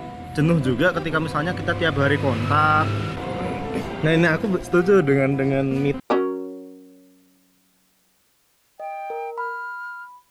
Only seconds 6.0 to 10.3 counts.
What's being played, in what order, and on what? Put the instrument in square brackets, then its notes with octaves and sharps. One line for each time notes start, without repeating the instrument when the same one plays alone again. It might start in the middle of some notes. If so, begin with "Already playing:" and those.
[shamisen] F#3 C#4 A#4
[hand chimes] D#5 [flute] G5
[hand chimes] A#4
[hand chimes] B5 [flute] F6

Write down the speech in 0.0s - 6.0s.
jenuh juga ketika misalnya kita tiap hari kontak. Nah ini aku setuju dengan dengan me